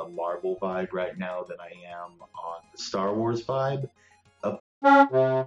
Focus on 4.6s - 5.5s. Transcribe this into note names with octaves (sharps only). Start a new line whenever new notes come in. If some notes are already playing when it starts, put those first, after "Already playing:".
C#4
C3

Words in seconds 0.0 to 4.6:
the Marvel vibe right now than I am on the Star Wars vibe. Uh,